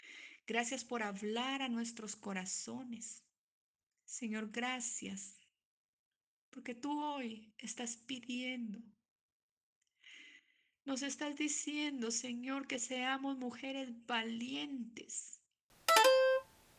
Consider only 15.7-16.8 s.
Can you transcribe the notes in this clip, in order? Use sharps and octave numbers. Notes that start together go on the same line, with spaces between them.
E5
A4
C5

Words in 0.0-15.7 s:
Gracias por hablar a nuestros corazones. Señor, gracias, porque tú hoy estás pidiendo, nos estás diciendo, Señor, que seamos mujeres valientes,